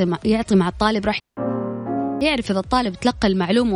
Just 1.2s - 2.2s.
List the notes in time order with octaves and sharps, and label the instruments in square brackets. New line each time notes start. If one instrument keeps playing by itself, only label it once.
[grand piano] A#2 G3 C4
G#3 C#4 F4 G#4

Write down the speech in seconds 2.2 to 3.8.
يعرف إذا الطالب تلقى المعلومة